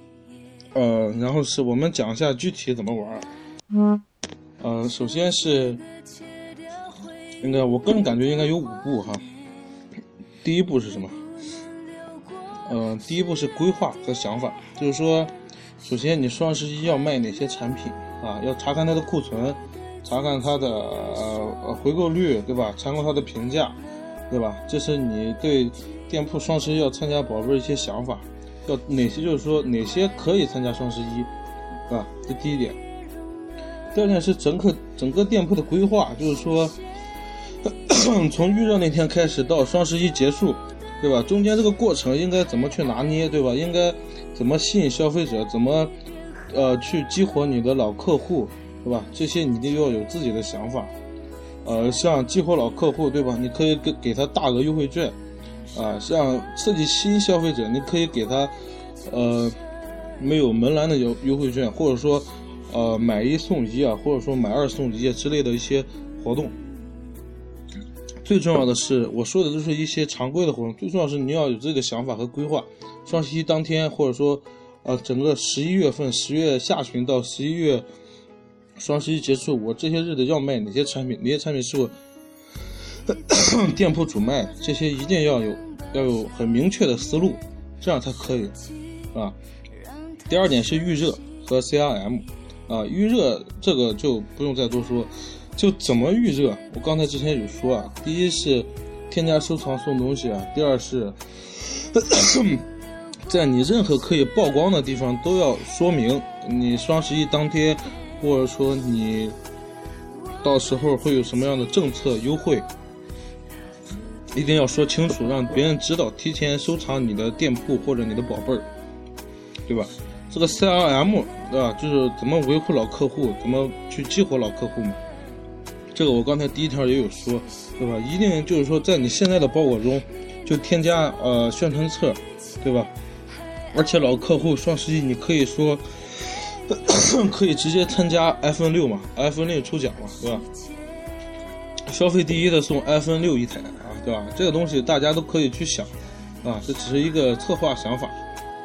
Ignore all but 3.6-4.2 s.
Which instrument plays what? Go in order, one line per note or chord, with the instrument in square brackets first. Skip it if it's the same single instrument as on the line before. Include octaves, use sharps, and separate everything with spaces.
[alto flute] G#3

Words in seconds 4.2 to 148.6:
呃，首先是应该我个人感觉应该有五步哈。第一步是什么？嗯，第一步是规划和想法，就是说，首先你双十一要卖哪些产品啊？要查看它的库存。查看它的呃回购率，对吧？参考它的评价，对吧？这是你对店铺双十一要参加宝贝一些想法。要哪些就是说哪些可以参加双十一，啊，这第一点。第二点是整个整个店铺的规划，就是说从预热那天开始到双十一结束，对吧？中间这个过程应该怎么去拿捏，对吧？应该怎么吸引消费者，怎么呃去激活你的老客户，对吧？这些你一定要有自己的想法。呃，像激活老客户，对吧？你可以给给他大额优惠券，啊，像刺激新消费者，你可以给他，呃，没有门栏的优优惠券，或者说，呃，买一送一啊，或者说买二送一之类的一些活动。最重要的是，我说的都是一些常规的活动，最重要是你要有自己的想法和规划。双十一当天，或者说，呃，整个十一月份，十月下旬到十一月。双十一结束，我这些日子要卖哪些产品？哪些产品是我店铺主卖？这些一定要有要有很明确的思路，这样才可以啊。第二点是预热 和 CRM 啊，预热这个就不用再多说，就怎么预热？我刚才之前有说啊，第一是添加收藏送东西啊，第二是在你任何可以曝光的地方都要说明你双十一当天。或者说你到时候会有什么样的政策优惠，一定要说清楚，让别人知道，提前收藏你的店铺或者你的宝贝儿，对吧？这个 CRM 对吧？就是怎么维护老客户，怎么去激活老客户嘛。这个我刚才第一条也有说，对吧？一定就是说在你现在的包裹中就添加呃宣传册，对吧？而且老客户双十一你可以说。可以直接参加 iPhone 六嘛？iPhone 六抽奖嘛，对吧？消费第一的送 iPhone 六一台啊，对吧？这个东西大家都可以去想啊，这只是一个策划想法。